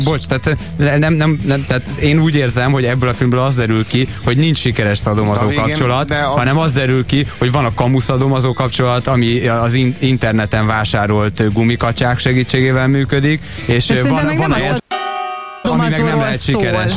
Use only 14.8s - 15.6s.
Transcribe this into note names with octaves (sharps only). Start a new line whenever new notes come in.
F#4 G4 D#5